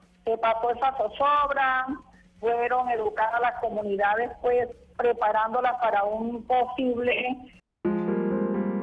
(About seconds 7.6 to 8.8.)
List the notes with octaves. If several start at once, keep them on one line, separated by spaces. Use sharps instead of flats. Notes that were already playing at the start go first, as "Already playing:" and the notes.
F3 G#3
G3 A#3
G#3 C4
G3 A#3